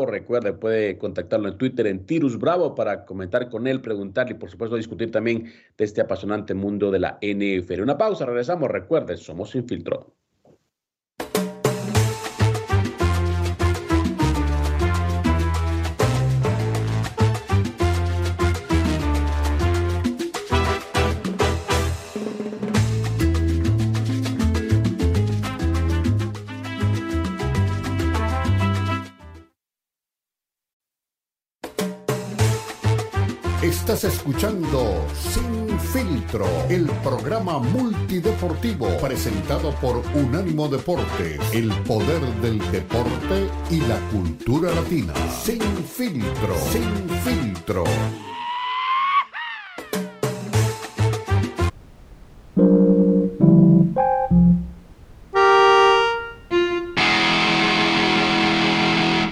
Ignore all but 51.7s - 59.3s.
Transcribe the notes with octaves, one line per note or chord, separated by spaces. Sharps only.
F#3 G3 D4 F4 A#4 C5
D3 D#3 F3 G3 A3 E4
C5 G5 G#5
C2 F3
G4 A#4
F4
E2 G#3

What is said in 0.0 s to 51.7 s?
Recuerde, puede contactarlo en Twitter en Tirus Bravo para comentar con él, preguntarle y por supuesto discutir también de este apasionante mundo de la NFL. Una pausa, regresamos. Recuerde, somos Sin Estás escuchando Sin Filtro, el programa multideportivo presentado por Unánimo Deportes, el poder del deporte y la cultura latina. Sin Filtro, Sin Filtro.